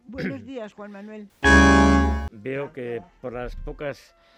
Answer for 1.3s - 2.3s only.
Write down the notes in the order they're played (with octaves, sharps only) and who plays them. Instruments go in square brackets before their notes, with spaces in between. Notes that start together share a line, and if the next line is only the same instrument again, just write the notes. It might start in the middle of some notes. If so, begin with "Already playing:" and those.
[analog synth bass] D2 [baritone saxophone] C#3 [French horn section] G3 E4 [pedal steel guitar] G#5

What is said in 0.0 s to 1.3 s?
Buenos días, Juan Manuel.